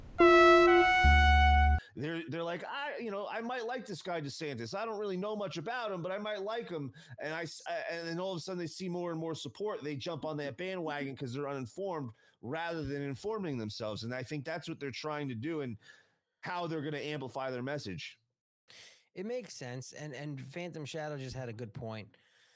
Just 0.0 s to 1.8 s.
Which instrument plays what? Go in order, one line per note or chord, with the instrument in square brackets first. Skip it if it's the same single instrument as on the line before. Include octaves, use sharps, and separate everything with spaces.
[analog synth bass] F4 [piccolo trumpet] E5
[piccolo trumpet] F#5
[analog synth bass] D2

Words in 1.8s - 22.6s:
they're they're like I you know I might like this guy DeSantis I don't really know much about him but I might like him and I and then all of a sudden they see more and more support they jump on that bandwagon because they're uninformed rather than informing themselves and I think that's what they're trying to do and how they're going to amplify their message. It makes sense. And and Phantom Shadow just had a good point.